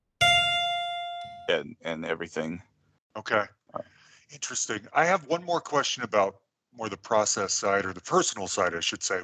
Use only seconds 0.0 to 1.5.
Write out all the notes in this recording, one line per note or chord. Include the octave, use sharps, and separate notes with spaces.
F5